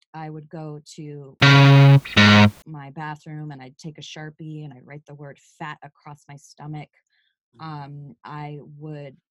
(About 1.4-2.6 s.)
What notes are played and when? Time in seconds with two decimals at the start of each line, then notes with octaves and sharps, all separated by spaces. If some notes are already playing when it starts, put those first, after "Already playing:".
1.42 C#3
2.17 G#2